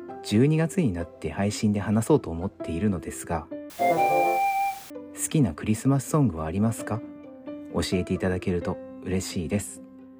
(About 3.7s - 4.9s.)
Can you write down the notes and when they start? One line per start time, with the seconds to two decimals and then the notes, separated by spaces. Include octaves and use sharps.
3.79 A2 C3 F5
3.90 E3
3.96 B2 D3 G5
4.09 D3 F3
4.23 F3 A3